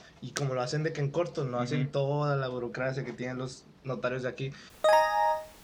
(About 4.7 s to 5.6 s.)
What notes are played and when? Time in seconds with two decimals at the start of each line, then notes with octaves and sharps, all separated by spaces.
4.84 D#5
4.89 G#5
4.93 A#5